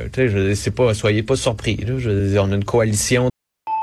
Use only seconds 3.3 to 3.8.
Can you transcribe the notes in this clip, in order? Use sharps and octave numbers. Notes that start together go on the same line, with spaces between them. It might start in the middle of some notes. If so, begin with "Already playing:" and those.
A5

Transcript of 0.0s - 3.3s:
tu sais, je sais pas, soyez pas surpris. Là. Je on a une coalition